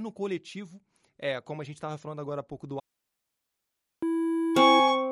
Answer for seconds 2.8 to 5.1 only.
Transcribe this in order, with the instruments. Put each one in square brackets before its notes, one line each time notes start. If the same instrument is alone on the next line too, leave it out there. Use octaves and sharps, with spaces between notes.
[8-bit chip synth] E4
[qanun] C4 [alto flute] G#5 [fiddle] C#6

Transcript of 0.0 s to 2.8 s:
no coletivo é, como a gente estava falando agora há pouco do